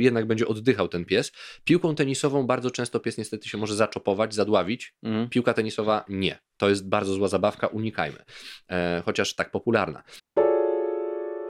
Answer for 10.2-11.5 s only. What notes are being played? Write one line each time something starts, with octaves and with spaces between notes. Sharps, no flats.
F4 F#4 G#4 A4 C#5 D5